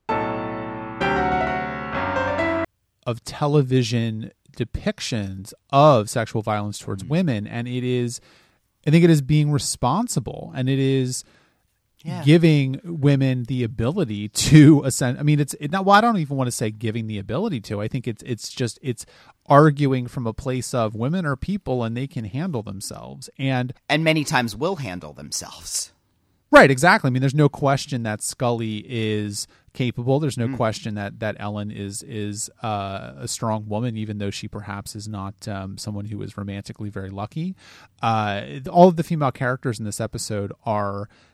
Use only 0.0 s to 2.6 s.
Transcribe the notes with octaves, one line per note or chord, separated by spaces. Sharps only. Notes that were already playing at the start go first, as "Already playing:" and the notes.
B1 A2 F#3 A4 A5
D2 C3 F#3 G4 G5
F#4 F#5
F#4 F#5
E5
F#4 F#5
G1 F#2 F#3
C5
D5
E4 E5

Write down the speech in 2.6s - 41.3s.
of television depictions of sexual violence towards women and it is I think it is being responsible and it is Yeah. giving women the ability to ascend. I mean, it's it, not. Well, I don't even want to say giving the ability to. I think it's it's just it's arguing from a place of women are people and they can handle themselves. And and many times will handle themselves. right, exactly. I mean, there's no question that Scully is capable. There's no question that that Ellen is is uh, a strong woman, even though she perhaps is not um, someone who is romantically very lucky. Uh, all of the female characters in this episode are